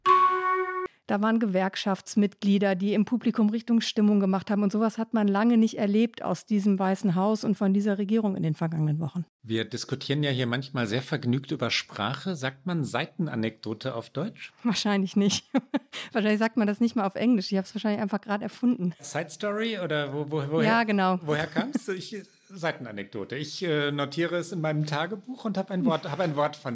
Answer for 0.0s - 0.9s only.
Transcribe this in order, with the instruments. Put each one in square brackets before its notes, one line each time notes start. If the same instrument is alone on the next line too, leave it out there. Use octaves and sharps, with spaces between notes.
[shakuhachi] F#4 [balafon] C6 C#6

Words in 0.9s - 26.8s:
da waren Gewerkschaftsmitglieder, die im Publikum Richtung Stimmung gemacht haben. Und sowas hat man lange nicht erlebt aus diesem Weißen Haus und von dieser Regierung in den vergangenen Wochen. Wir diskutieren ja hier manchmal sehr vergnügt über Sprache. Sagt man Seitenanekdote auf Deutsch? Wahrscheinlich nicht. wahrscheinlich sagt man das nicht mal auf Englisch. Ich habe es wahrscheinlich einfach gerade erfunden. Side Story oder wo, wo, woher? Ja, genau. Woher kam es? Seitenanekdote. Ich äh, notiere es in meinem Tagebuch und habe ein, Wort, hab ein Wort von